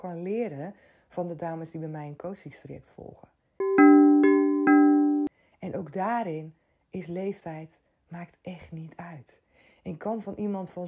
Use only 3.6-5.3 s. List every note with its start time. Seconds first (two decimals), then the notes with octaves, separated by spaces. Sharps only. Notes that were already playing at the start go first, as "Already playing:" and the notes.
Already playing: G4
3.78 D4
4.23 G4
4.67 D4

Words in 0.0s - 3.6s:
kan leren van de dames die bij mij een coachingstraject volgen.